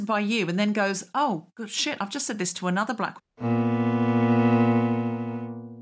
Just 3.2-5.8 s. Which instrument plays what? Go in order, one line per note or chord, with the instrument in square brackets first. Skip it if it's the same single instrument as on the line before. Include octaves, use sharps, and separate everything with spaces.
[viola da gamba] A#2 B3